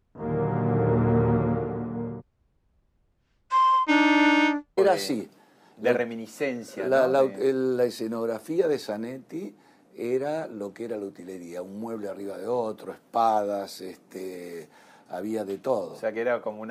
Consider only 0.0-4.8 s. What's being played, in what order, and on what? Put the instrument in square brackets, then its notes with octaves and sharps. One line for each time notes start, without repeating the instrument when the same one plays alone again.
[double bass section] D#2 A#2 D3 F#3 A#3
[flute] C6
[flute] D4 [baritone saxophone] D#4